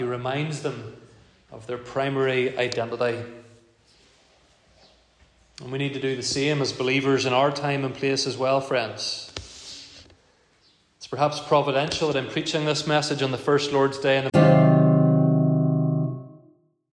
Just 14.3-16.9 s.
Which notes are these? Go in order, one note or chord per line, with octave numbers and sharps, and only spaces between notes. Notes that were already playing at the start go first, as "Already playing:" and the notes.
C3 D#3 F#3 F4 G4 F5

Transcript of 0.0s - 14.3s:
He reminds them of their primary identity. And we need to do the same as believers in our time and place as well, friends. It's perhaps providential that I'm preaching this message on the first Lord's Day in the